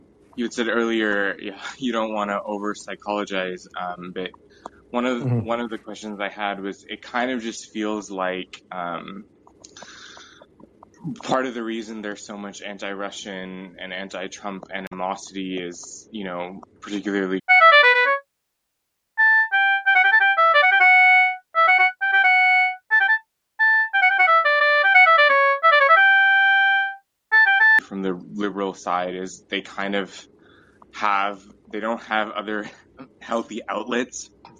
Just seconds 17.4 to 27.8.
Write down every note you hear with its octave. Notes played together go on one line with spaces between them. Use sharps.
F#5
E5
D5
B4
B4
C#5
A5
G5
G5
F#5
G5
A5
G5
E5
D5
F#5
G5
F#5
E5
F#5
F#5
G5
G5
F#5
A5
G5
A5
A5
G5
F#5
G5
F#5
E5
D5
D5
G5
F#5
E5
D5
C#5
E5
D5
C#5
E5
G5
A5
G5
A5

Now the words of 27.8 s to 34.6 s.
from the liberal side, is they kind of have they don't have other healthy outlets Yeah.